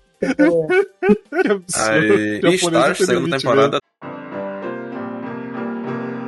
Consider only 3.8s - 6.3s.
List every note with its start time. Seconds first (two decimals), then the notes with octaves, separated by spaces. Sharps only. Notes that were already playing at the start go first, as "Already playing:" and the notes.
4.02 G1 F2 D3
4.32 G1 G2 G3 D4
4.62 C3 A#3 F4 C5
4.92 A#1 A#2 G3 C4
5.22 F2 C3 A#3
5.53 A#1 A#2 G3 A#3
5.84 F1 F2 C3 A#3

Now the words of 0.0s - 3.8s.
É, que absurdo. Aí, e tem segunda limite, temporada né?